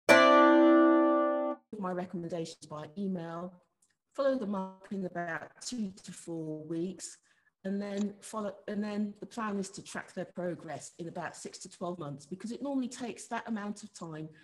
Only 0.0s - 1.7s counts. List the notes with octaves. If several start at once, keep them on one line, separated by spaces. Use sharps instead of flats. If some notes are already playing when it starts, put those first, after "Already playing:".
C4 D4 E4 D5